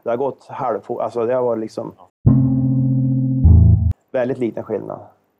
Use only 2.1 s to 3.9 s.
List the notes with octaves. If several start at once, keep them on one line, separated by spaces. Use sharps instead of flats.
C3 A3 C4 C#4
E2 A2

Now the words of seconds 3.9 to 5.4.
väldigt liten skillnad.